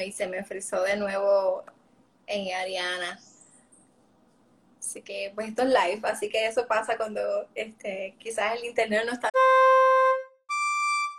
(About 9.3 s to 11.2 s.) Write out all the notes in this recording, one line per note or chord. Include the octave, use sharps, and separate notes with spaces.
C5
D6